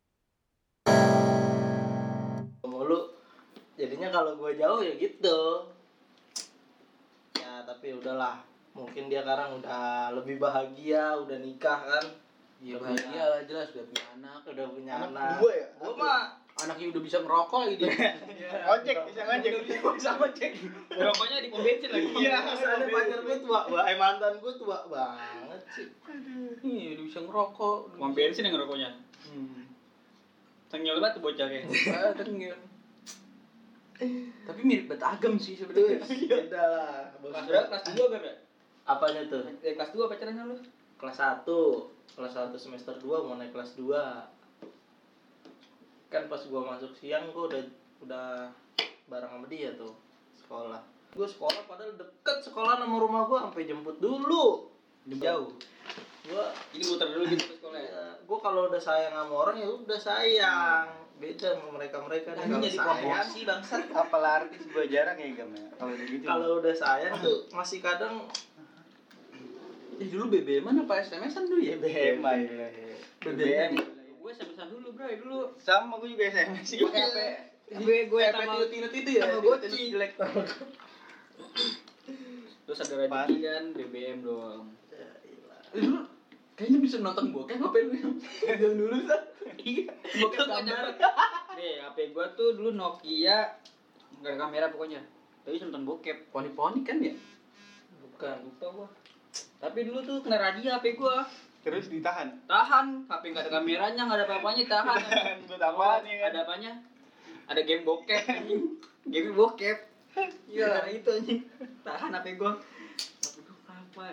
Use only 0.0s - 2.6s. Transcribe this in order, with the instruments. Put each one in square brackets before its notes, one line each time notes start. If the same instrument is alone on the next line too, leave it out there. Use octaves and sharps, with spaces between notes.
[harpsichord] A2 C3 D#3 G3 E4